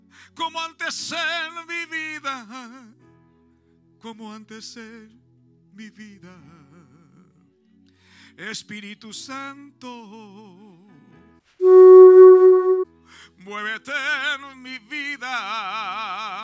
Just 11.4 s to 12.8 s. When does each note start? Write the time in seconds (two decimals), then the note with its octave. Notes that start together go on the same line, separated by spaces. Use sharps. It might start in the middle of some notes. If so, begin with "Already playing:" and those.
11.61 F#4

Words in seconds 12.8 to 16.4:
muévete en mi vida.